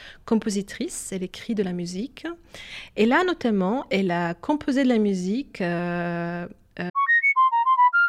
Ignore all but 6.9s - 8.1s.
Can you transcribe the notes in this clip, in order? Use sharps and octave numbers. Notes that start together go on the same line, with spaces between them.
C#6
A#6
C#7
C6
A#5
C6
B5
F6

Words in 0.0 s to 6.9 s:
compositrice, elle écrit de la musique. Et là, notamment, elle a composé de la musique